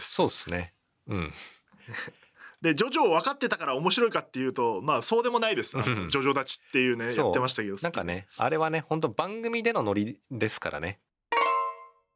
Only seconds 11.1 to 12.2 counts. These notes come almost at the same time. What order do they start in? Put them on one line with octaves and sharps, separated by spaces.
A#4 C#5 C6 E5